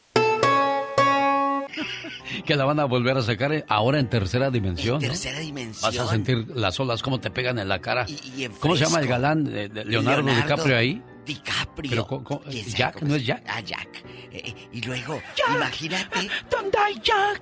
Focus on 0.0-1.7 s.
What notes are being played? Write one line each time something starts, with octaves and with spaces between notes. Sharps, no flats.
A4
C#4
C#4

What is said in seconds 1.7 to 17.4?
Que la van a volver a sacar eh, ahora en tercera dimensión. ¿no? Tercera dimensión. Vas a sentir las olas como te pegan en la cara. y en ¿Cómo se llama el galán de, de Leonardo, DiCaprio ahí? DiCaprio. Pero, ¿cómo- cómo- ¿Quién sabe ¿Jack? ¿No se- es Jack? Ah, Jack. Eh, eh, y luego, imagínate. ¿Dónde hay Jack?